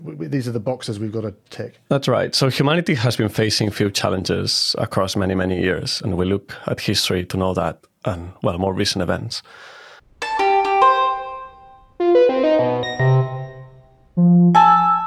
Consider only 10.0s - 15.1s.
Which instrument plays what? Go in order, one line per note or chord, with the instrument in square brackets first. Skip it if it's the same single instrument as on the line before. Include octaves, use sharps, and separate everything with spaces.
[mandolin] A5
G4
G4
C5
[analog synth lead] F4
B4
C4
D#4
B2
A#6
C3
[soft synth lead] F3
[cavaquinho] G#5 A5 [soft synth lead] E6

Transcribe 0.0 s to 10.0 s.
these are the boxes we've got to tick. That's right. So humanity has been facing few challenges across many, many years, and we look at history to know that, and well, more recent events.